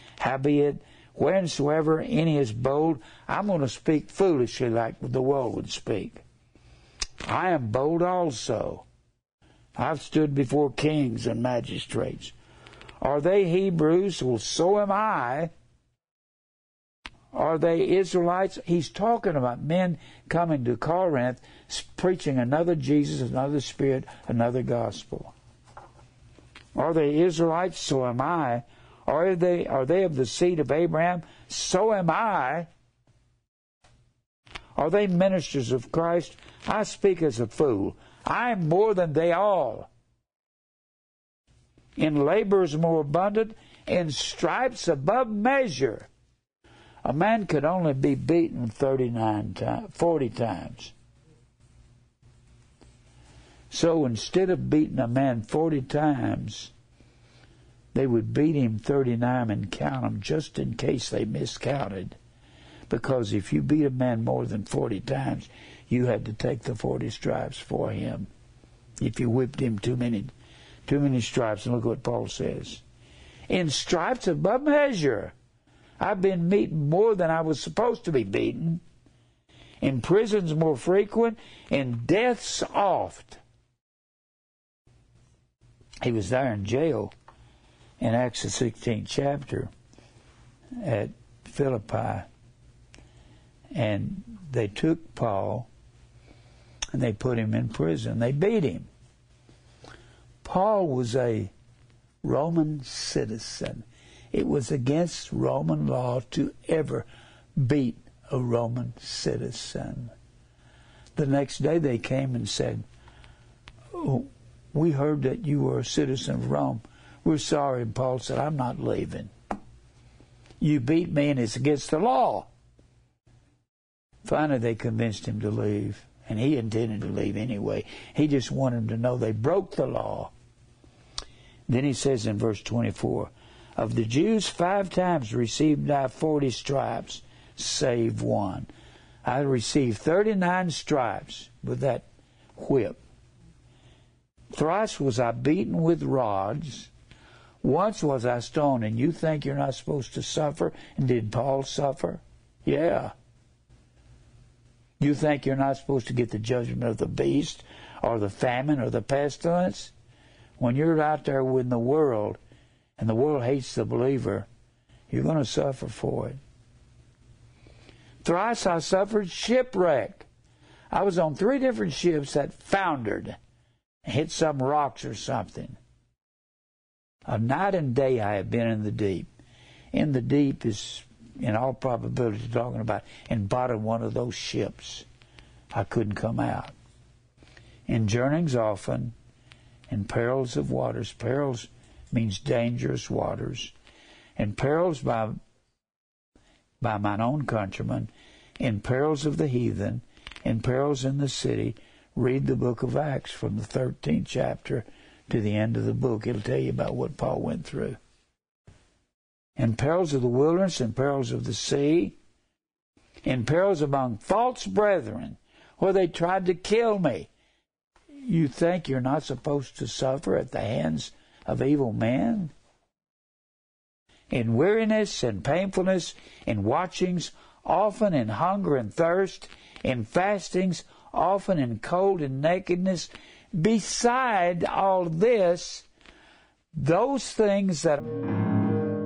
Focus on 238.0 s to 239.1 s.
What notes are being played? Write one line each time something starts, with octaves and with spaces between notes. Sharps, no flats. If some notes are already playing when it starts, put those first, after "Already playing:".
Already playing: A#2 D#3 A#3
C#4
G#2
A2 F3
C#3 G#3
D#3 E3
D4